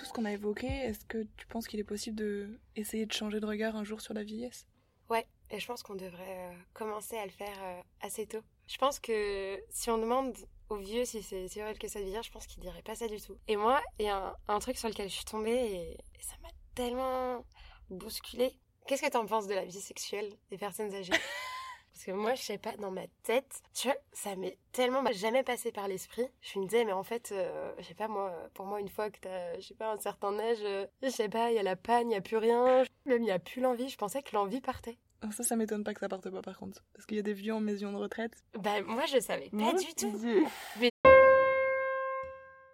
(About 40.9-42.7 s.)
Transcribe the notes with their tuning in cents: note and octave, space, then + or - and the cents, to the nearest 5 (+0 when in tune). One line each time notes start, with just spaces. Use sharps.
C5 +20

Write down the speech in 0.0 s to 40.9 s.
ce qu'on a évoqué, est-ce que tu penses qu'il est possible de essayer de changer de regard un jour sur la vieillesse? Ouais, et je pense qu'on devrait euh, commencer à le faire euh, assez tôt. Je pense que si on demande aux vieux si c'est vrai que ça de vieillir, je pense qu'ils diraient pas ça du tout. Et moi, il y a un, truc sur lequel je suis tombée et, et ça m'a tellement bousculée. Qu'est-ce que t'en penses de la vie sexuelle des personnes âgées? Parce que moi, je sais pas, dans ma tête, tu vois, ça m'est tellement jamais passé par l'esprit. Je me disais, mais en fait, euh, je sais pas, moi, pour moi, une fois que t'as, je sais pas, un certain âge, euh, je sais pas, il y a la panne, il y a plus rien, même il y a plus l'envie, je pensais que l'envie partait. Ah, ça, ça m'étonne pas que ça parte pas par contre. Parce qu'il y a des vieux en maison de retraite. Bah, moi, je savais pas du tout. Mais